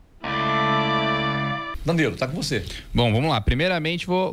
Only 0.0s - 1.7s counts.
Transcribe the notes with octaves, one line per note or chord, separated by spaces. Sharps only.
C#2 A3 E4 D5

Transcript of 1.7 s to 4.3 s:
Danilo, tá com você. Bom, vamos lá. Primeiramente, vou,